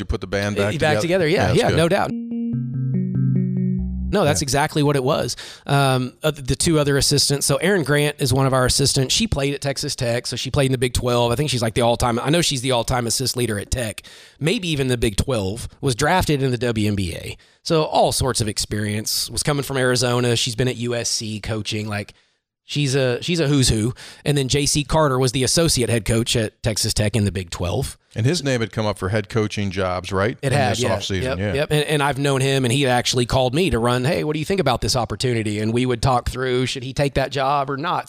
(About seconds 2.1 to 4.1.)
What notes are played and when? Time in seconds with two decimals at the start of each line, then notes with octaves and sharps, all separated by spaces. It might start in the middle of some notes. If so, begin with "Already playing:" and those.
2.11 A#3
2.31 A#3
2.53 C3
2.74 C3
2.94 F#3
3.15 C3
3.36 F#3
3.57 F#3
3.79 C2